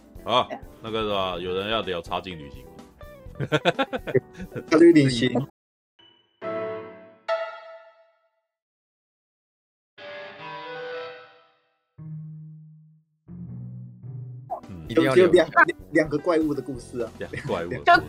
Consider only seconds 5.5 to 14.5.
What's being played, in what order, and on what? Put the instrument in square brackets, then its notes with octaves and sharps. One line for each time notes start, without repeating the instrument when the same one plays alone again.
[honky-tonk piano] F#7
[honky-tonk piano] G1 A2 F#3 [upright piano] A3 E5
[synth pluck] E5 A5 F6 A#6 C#7
[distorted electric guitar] G2 G#3 [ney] D5
[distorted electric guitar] D#3 [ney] B5
[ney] B4
[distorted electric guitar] D3 G5
D#5 E5
[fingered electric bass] D#3
E1 B1 F3
B2 F#3 A#3
B2 D3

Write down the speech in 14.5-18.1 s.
嗯，有有两两个怪物的故事啊，两个怪物，就